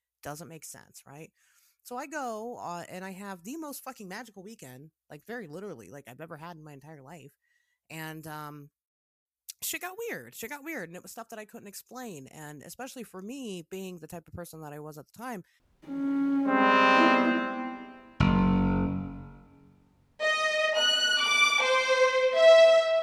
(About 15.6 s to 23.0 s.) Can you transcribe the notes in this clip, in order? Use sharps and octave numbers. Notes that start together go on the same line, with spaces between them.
C#4
G3 G#3 C4
B3 E4
F#1
D#5
F#6
D6
C5
E5